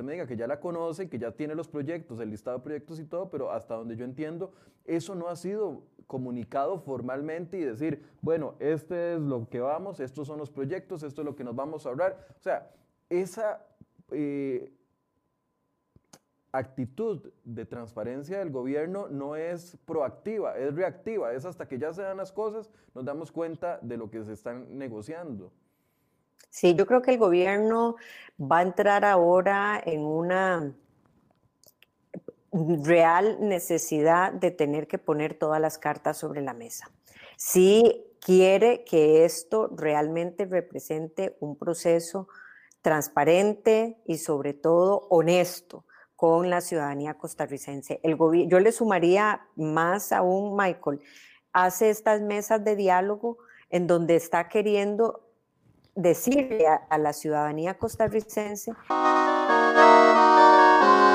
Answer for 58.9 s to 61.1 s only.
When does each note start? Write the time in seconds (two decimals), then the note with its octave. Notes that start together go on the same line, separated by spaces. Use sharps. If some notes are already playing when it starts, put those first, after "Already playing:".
Already playing: C4 D#4 F#4
59.04 D#5
59.15 D#5
59.27 D5
59.48 A#3 D#4 F#4 C#5
59.77 D#5
59.81 E5
60.14 A#3 D#4 F#4 D#5
60.36 D5
60.52 D5
60.58 C#5
60.80 G#3 C#4 F#4 C5